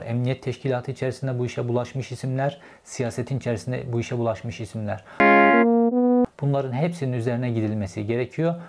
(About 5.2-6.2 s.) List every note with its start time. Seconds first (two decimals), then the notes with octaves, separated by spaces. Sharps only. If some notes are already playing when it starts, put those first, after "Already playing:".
Already playing: G#3 C#4 F4
5.53 A#3
5.92 B3